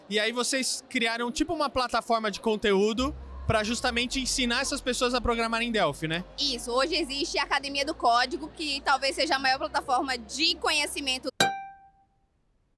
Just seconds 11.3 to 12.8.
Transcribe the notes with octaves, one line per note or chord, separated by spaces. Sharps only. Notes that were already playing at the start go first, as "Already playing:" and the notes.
G5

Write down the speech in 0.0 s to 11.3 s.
E aí vocês criaram tipo uma plataforma de conteúdo para justamente ensinar essas pessoas a programarem em Delphi, né? Isso, hoje existe a Academia do Código, que talvez seja a maior plataforma de conhecimento